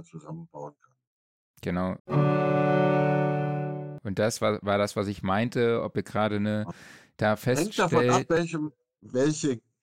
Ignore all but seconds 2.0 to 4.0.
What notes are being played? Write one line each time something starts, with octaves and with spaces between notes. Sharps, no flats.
D3 F#3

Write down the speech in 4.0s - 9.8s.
Und das war, war das, was ich meinte, ob ihr gerade eine da Hängt davon ab, welche, welche